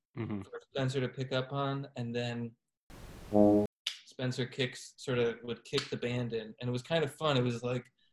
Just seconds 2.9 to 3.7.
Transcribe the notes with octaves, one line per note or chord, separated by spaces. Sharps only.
G#2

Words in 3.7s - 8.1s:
Spencer kicks sort of would kick the band in, and it was kind of fun. It was like